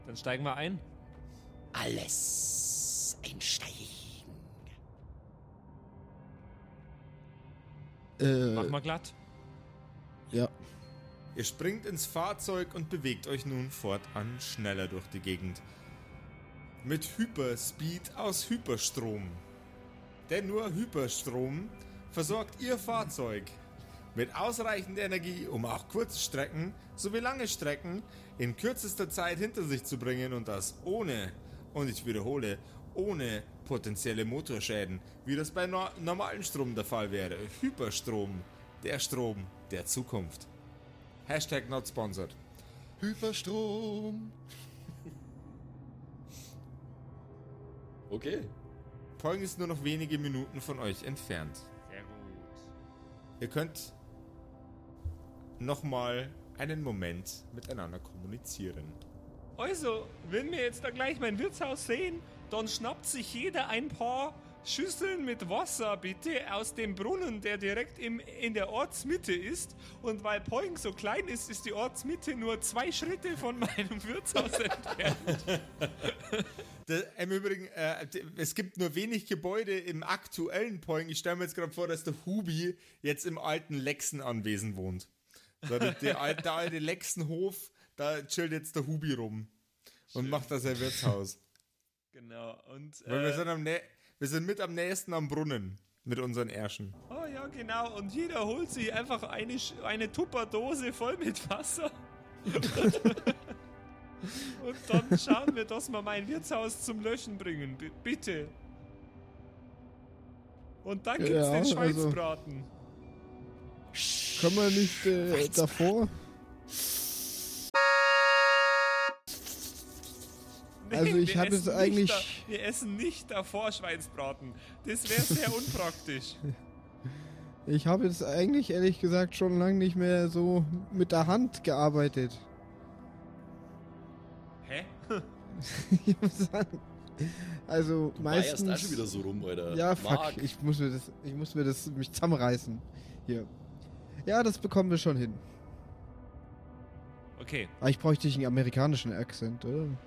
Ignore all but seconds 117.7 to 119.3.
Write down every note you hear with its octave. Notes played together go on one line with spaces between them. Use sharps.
C#5 A#5 D#6 F6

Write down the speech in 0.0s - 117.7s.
Dann steigen wir ein. Alles einsteigen. Äh, Mach mal glatt. Ja. Ihr springt ins Fahrzeug und bewegt euch nun fortan schneller durch die Gegend. Mit Hyperspeed aus Hyperstrom. Denn nur Hyperstrom versorgt ihr Fahrzeug mit ausreichend Energie, um auch kurze Strecken sowie lange Strecken in kürzester Zeit hinter sich zu bringen und das ohne, und ich wiederhole, ohne potenzielle Motorschäden, wie das bei no normalen Strom der Fall wäre. Hyperstrom der Strom der Zukunft. Hashtag not sponsored. Hyperstrom. okay. Poing ist nur noch wenige Minuten von euch entfernt. Sehr gut. Ihr könnt nochmal einen Moment miteinander kommunizieren. Also, wenn wir jetzt da gleich mein Wirtshaus sehen, dann schnappt sich jeder ein paar Schüsseln mit Wasser bitte aus dem Brunnen, der direkt im, in der Ortsmitte ist. Und weil Poing so klein ist, ist die Ortsmitte nur zwei Schritte von meinem Wirtshaus entfernt. Im Übrigen, äh, es gibt nur wenig Gebäude im aktuellen Poing. Ich stelle mir jetzt gerade vor, dass der Hubi jetzt im alten Lexen-Anwesen wohnt. So, der, der, alte, der alte Lexenhof, da chillt jetzt der Hubi rum und macht da sein Wirtshaus. Genau, und. Weil wir Äh, sind, am nä wir sind mit am nächsten am Brunnen mit unseren Ärschen. oh ja, genau, und jeder holt sich einfach eine, eine Tupperdose voll mit Wasser. und dann schauen wir, dass wir mein Wirtshaus zum Löschen bringen. B bitte. Und dann gibt's Ja, den also- Schweinsbraten. Können wir nicht äh, davor?